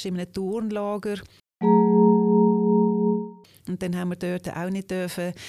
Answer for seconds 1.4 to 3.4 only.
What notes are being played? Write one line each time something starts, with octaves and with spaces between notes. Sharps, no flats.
F#3 A3 G#4 A#5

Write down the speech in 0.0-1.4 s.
in einem Turnlager.